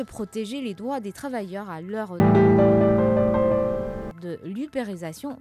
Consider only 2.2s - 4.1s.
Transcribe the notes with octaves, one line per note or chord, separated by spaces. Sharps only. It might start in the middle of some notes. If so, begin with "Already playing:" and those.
Already playing: A2 E3 G3 G4
G4
D5
D5
C5
D5
C5
D5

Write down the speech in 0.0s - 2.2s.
protéger les droits des travailleurs à l'heure